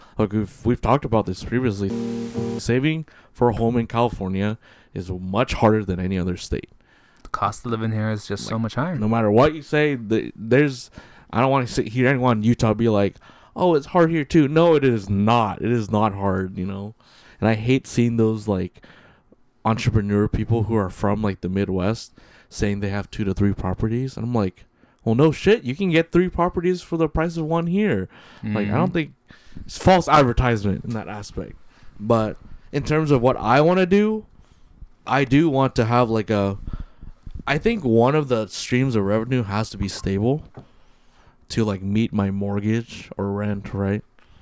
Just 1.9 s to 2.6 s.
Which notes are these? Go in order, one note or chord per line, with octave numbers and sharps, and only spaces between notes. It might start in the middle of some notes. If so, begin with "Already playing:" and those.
Already playing: A#2 G3 A#3
A#2 G3 A#3